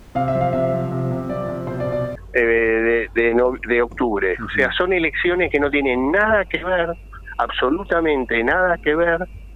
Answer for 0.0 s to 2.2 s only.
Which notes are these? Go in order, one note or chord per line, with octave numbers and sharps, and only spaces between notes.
C3 F5
E5
F3
F5
C3 E5
F3
C3
C3
F3 D5
C3
B2 C5
D5
B2
D5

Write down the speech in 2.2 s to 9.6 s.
de, de- de no- de octubre. O sea, son elecciones que no tienen nada que ver, absolutamente nada que ver,